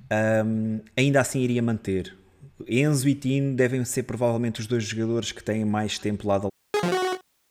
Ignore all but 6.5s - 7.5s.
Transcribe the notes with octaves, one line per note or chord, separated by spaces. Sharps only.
G#4
F3
F#4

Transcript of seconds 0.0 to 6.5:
Um, ainda assim iria manter. Enzo e Tino devem ser provavelmente os dois jogadores que têm mais tempo lado a